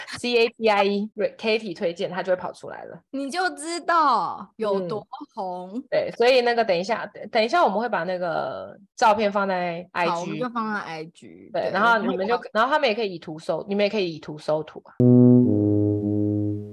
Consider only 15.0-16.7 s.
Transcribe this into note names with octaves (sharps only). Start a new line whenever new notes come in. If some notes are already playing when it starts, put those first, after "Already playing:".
Already playing: B2
G#2
G#2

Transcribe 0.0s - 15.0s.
C A T I E Katie 推荐，它就会跑出来了，你就知道有多红。嗯、对，所以那个等一下，等一下我们会把那个照片放在 I G，我们就放在 I G。对，然后你们就，然后他们也可以以图搜，你们也可以以图搜图啊。